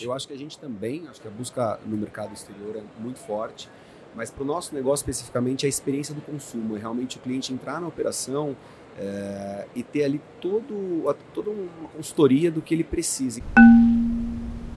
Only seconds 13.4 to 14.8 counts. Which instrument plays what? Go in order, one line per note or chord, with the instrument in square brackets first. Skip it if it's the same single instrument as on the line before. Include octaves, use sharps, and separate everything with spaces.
[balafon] A#3